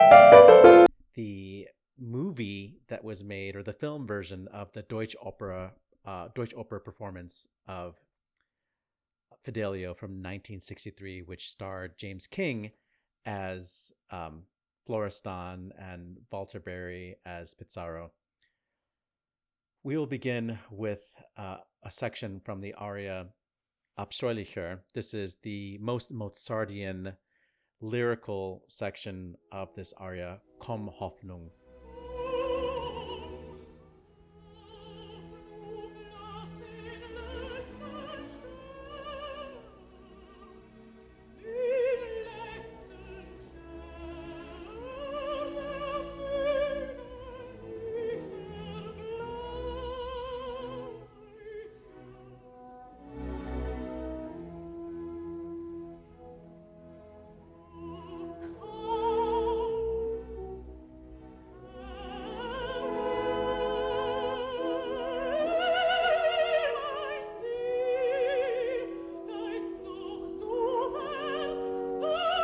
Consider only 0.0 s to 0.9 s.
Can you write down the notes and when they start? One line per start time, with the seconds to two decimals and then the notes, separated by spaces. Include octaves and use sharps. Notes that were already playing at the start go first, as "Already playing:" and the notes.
Already playing: E5 G5
0.11 D5 F5
0.32 B4 D5
0.48 A4 C5
0.64 F4 A4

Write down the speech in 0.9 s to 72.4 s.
the movie that was made, or the film version of the Deutsche Opera, uh, Deutsche Opera performance of Fidelio from 1963, which starred James King as um, Florestan and Walter Berry as Pizarro. We will begin with uh, a section from the aria Abscheulicher. This is the most Mozartian lyrical section of this aria, Komm Hoffnung.